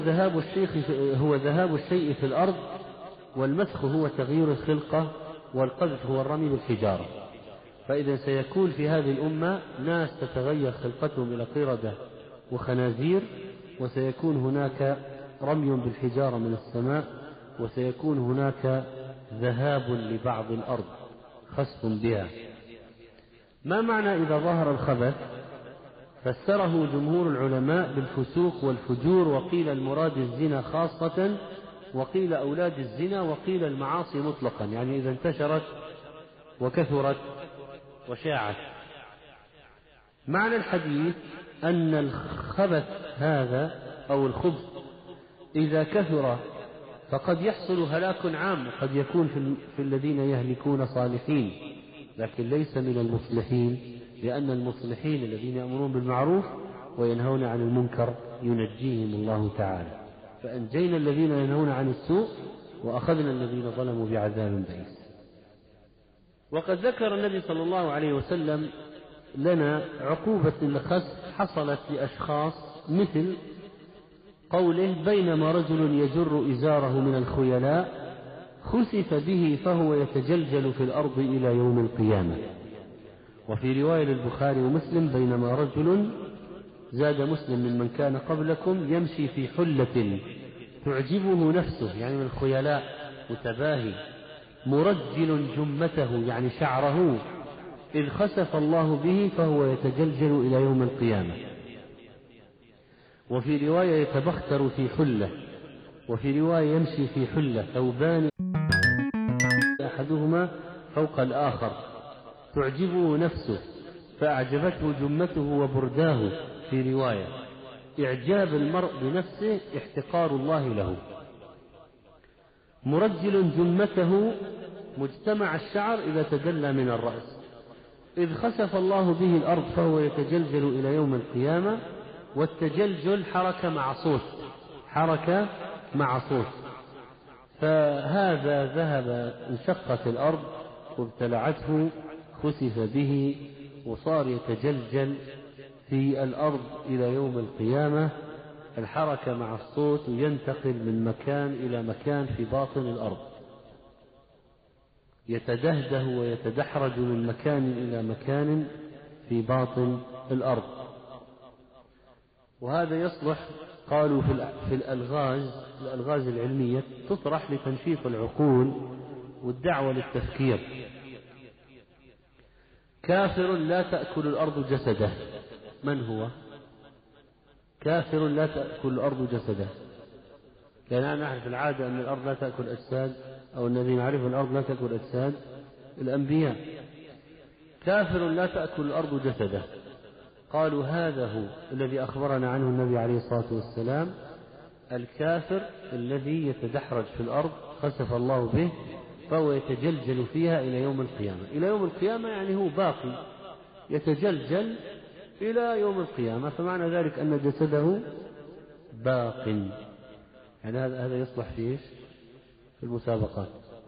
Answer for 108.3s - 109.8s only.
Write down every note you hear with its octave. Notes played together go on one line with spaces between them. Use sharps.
F#3
D#3
F#2 G#6
B2 A6
C#4
A3
B2
B2 B6
A6
C#4 G#6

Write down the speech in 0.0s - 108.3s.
ذهاب الشيخ هو ذهاب الشيء في الأرض والمسخ هو تغيير الخلقة والقذف هو الرمي بالحجارة. فإذا سيكون في هذه الأمة ناس تتغير خلقتهم إلى قردة وخنازير وسيكون هناك رمي بالحجارة من السماء وسيكون هناك ذهاب لبعض الأرض خسف بها. ما معنى إذا ظهر الخبث؟ فسره جمهور العلماء بالفسوق والفجور وقيل المراد الزنا خاصة وقيل أولاد الزنا وقيل المعاصي مطلقا يعني إذا انتشرت وكثرت وشاعت. معنى الحديث أن الخبث هذا أو الخبث إذا كثر فقد يحصل هلاك عام قد يكون في, في الذين يهلكون صالحين لكن ليس من المصلحين. لأن المصلحين الذين يأمرون بالمعروف وينهون عن المنكر ينجيهم الله تعالى. فأنجينا الذين ينهون عن السوء وأخذنا الذين ظلموا بعذاب بئيس. وقد ذكر النبي صلى الله عليه وسلم لنا عقوبة لخسف حصلت لأشخاص مثل قوله بينما رجل يجر إزاره من الخيلاء خسف به فهو يتجلجل في الأرض إلى يوم القيامة. وفي رواية للبخاري ومسلم بينما رجل زاد مسلم ممن كان قبلكم يمشي في حلة تعجبه نفسه يعني من الخيلاء متباهي مرجل جمته يعني شعره إذ خسف الله به فهو يتجلجل إلى يوم القيامة. وفي رواية يتبختر في حلة وفي رواية يمشي في حلة ثوبان